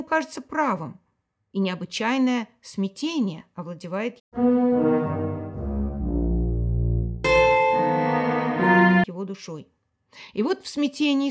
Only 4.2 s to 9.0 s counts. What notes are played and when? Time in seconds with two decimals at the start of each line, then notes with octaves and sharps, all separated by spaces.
4.37 B3
4.78 D#3
5.08 G2
5.54 C#2
6.00 A#1
7.24 A4 C5
7.73 D#3 A#3 B3
8.60 F#3 F4 A#5